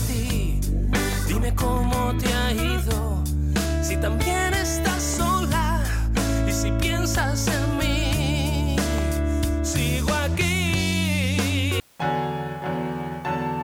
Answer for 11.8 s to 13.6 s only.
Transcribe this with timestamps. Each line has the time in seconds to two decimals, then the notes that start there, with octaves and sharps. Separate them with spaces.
12.00 E2 D3 F#3 G#5
12.62 E2 D3 F#3
13.25 E2 D3 F#3 A5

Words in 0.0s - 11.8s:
ti. Dime cómo te ha ido, si también estás sola y si piensas en mí. Sigo aquí.